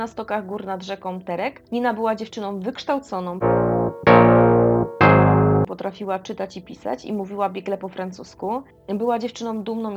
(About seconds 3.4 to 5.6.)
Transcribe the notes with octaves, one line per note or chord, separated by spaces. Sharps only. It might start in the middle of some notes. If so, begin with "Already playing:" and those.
Already playing: A#1 A#2 F3 A#4 C#5
A#1 A#2 F3 A#4 C#5
G#1 G#2 F#3 G#4 C5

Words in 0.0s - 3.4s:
na stokach gór nad rzeką Terek. Nina była dziewczyną wykształconą,